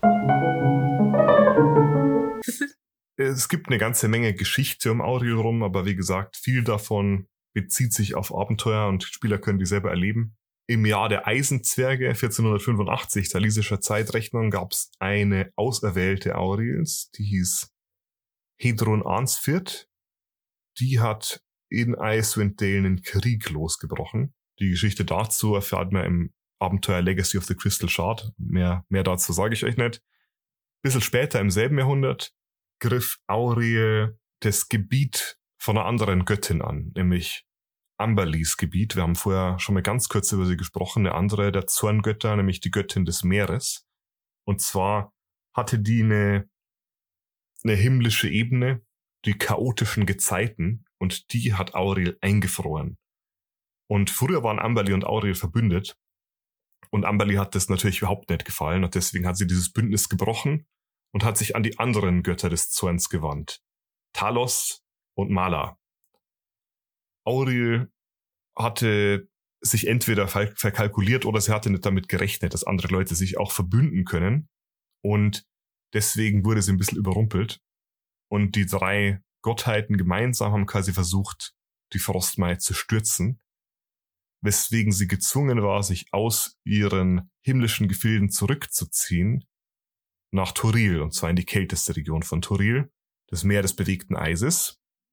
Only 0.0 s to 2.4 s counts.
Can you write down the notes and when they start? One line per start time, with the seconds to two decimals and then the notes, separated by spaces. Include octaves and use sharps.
0.03 G#3 F5
0.22 C#3
0.29 F#5
0.42 E3
0.61 C#3
0.80 C#3
0.99 G#3
1.14 D5
1.18 E3 D#5
1.28 D5
1.37 G#3 C#5
1.47 C5
1.56 D3 A#4
1.75 D3 A4
1.95 C#4
2.14 A#3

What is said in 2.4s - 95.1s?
es gibt eine ganze Menge Geschichte um Auriel rum, aber wie gesagt, viel davon bezieht sich auf Abenteuer und Spieler können die selber erleben. Im Jahr der Eisenzwerge 1485, der lisischer Zeitrechnung, gab es eine auserwählte Auriels, die hieß Hedron Arnsfirth. Die hat in Icewind Dale einen Krieg losgebrochen. Die Geschichte dazu erfährt man im Abenteuer Legacy of the Crystal Shard. Mehr, mehr dazu sage ich euch nicht. Bisschen später im selben Jahrhundert griff Aurie das Gebiet von einer anderen Göttin an, nämlich Amberlys Gebiet. Wir haben vorher schon mal ganz kurz über sie gesprochen. Eine andere der Zorngötter, nämlich die Göttin des Meeres. Und zwar hatte die eine, eine himmlische Ebene, die chaotischen Gezeiten, und die hat Aurel eingefroren. Und früher waren Amberly und Aurel verbündet. Und Amberly hat das natürlich überhaupt nicht gefallen und deswegen hat sie dieses Bündnis gebrochen und hat sich an die anderen Götter des Zorns gewandt. Talos und Mala. Auril hatte sich entweder verkalkuliert oder sie hatte nicht damit gerechnet, dass andere Leute sich auch verbünden können. Und deswegen wurde sie ein bisschen überrumpelt. Und die drei Gottheiten gemeinsam haben quasi versucht, die Frostmai zu stürzen, weswegen sie gezwungen war, sich aus ihren himmlischen Gefilden zurückzuziehen nach Turil, und zwar in die kälteste Region von Turil, das Meer des bewegten Eises.